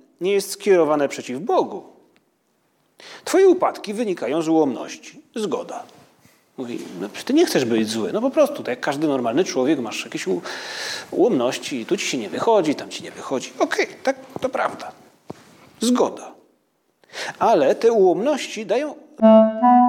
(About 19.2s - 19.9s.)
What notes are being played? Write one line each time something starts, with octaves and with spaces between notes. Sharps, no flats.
A3
B3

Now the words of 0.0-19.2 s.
nie jest skierowane przeciw Bogu. Twoje upadki wynikają z ułomności. Zgoda. Mówi, no ty nie chcesz być zły. No po prostu, tak jak każdy normalny człowiek, masz jakieś ułomności, tu ci się nie wychodzi, tam ci nie wychodzi. Okej, okay, tak, to prawda. Zgoda. Ale te ułomności dają